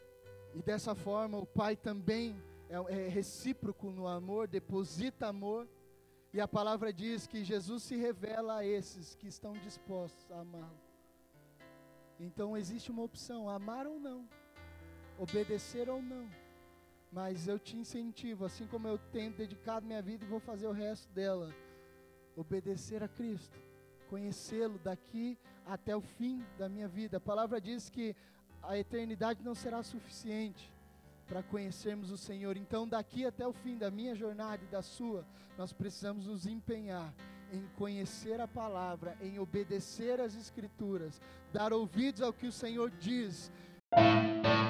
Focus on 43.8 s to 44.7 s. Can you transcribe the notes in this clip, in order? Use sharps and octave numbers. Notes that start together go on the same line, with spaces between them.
F5
A2 E4 E5
A2 D5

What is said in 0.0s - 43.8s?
e dessa forma o Pai também é, é recíproco no amor, deposita amor. E a palavra diz que Jesus se revela a esses que estão dispostos a amá-lo. Então existe uma opção: amar ou não, obedecer ou não. Mas eu te incentivo, assim como eu tenho dedicado minha vida e vou fazer o resto dela, obedecer a Cristo, conhecê-lo daqui até o fim da minha vida. A palavra diz que a eternidade não será suficiente para conhecermos o Senhor. Então, daqui até o fim da minha jornada e da sua, nós precisamos nos empenhar em conhecer a palavra, em obedecer às Escrituras, dar ouvidos ao que o Senhor diz,